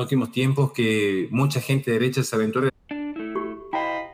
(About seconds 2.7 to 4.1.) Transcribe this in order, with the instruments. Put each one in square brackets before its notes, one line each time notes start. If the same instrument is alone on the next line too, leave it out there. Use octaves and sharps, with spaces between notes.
[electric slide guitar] D4
A3 E4
[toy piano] F#4 G4 C#6
[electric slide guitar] E4 C5 [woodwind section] D#5 F5 B5 [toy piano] G5 A#5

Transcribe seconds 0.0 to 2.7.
últimos tiempos que mucha gente de derecha se aventura